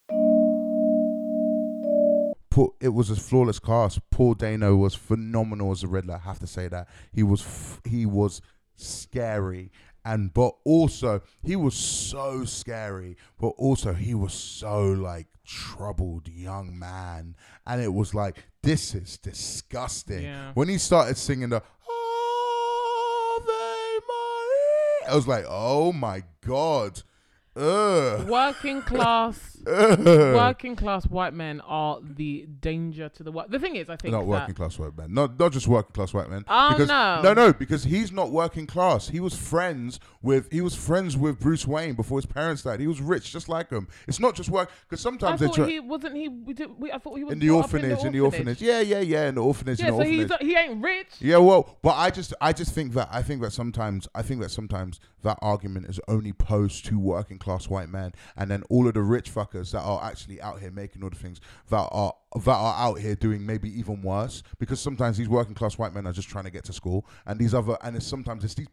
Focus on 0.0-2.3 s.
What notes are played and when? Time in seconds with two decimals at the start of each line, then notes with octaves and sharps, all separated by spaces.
0.09 G3 A#3 D4 D#5
1.83 D5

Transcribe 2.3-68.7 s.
Paul, it was a flawless cast. Paul Dano was phenomenal as a Riddler. I have to say that he was f- he was scary, and but also he was so scary, but also he was so like troubled young man, and it was like this is disgusting. Yeah. When he started singing the I was like, oh my god. Working class, working class white men are the danger to the world. The thing is, I think not working class white men. Not not just working class white men. Oh, because, no. no, no, because he's not working class. He was friends with he was friends with Bruce Wayne before his parents died. He was rich, just like him. It's not just work because I sometimes they thought try he wasn't. He we did, we, I thought he was in the orphanage, in the orphanage. Yeah, yeah, yeah, in the orphanage, Yeah, in the so he's orphanage. he ain't rich. Yeah, well, but I just I just think that I think that sometimes I think that sometimes that argument is only posed to working class white man, and then all of the rich fuckers that are actually out here making all the things that are that are out here doing maybe even worse because sometimes these working class white men are just trying to get to school, and these other and it's sometimes it's these